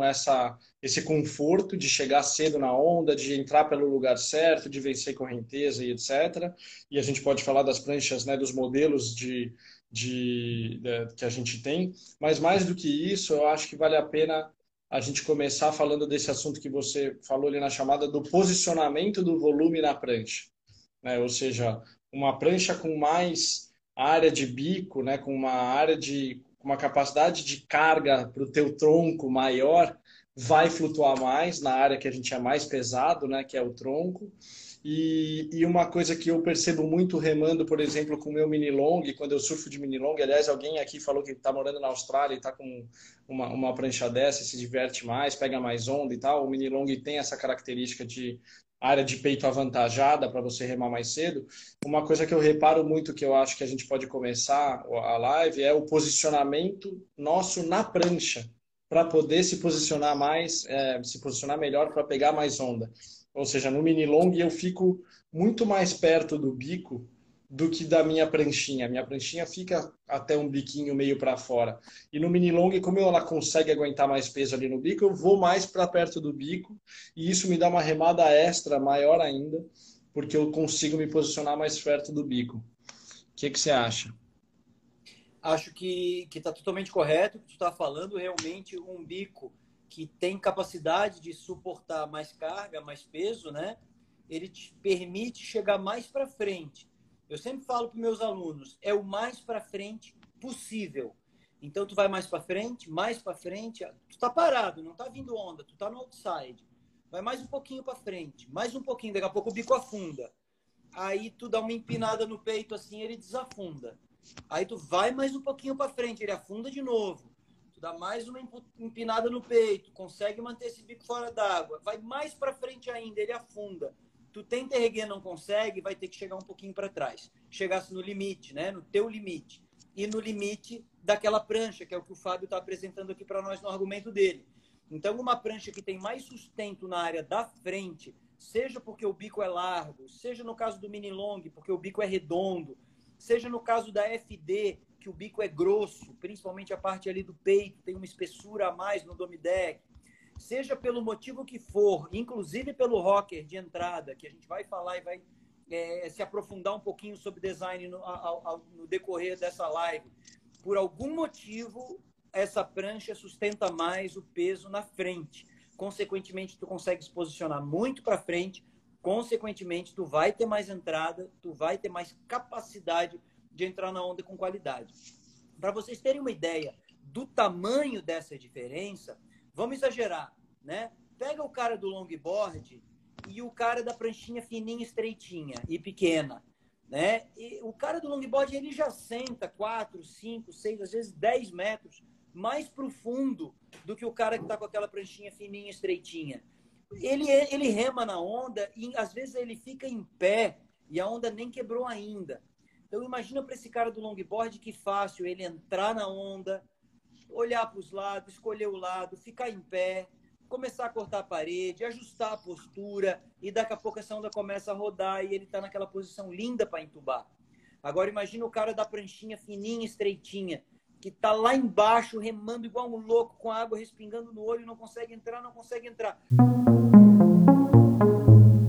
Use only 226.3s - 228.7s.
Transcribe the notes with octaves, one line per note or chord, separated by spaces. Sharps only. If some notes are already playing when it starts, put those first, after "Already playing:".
Already playing: B2
B3
A#2
G#3
F3
C#4
A#2
G#3
A2